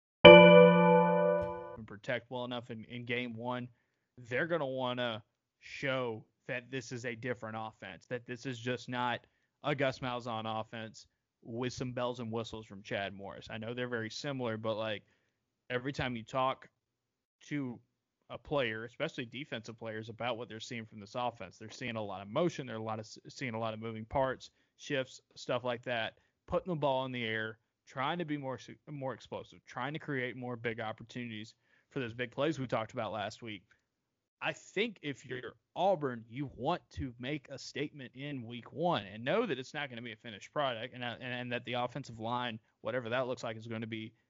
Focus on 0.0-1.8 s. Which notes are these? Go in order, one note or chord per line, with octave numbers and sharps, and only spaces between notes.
F3 B4 D5 D7 F#7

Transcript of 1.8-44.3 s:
and protect well enough in, in game one, they're going to want to show that this is a different offense, that this is just not a Gus Malzahn offense with some bells and whistles from Chad Morris. I know they're very similar, but like every time you talk to a player, especially defensive players, about what they're seeing from this offense, they're seeing a lot of motion, they're a lot of seeing a lot of moving parts, shifts, stuff like that, putting the ball in the air, trying to be more more explosive, trying to create more big opportunities for those big plays we talked about last week. I think if you're Auburn, you want to make a statement in week one and know that it's not going to be a finished product and, uh, and, and that the offensive line, whatever that looks like, is going to be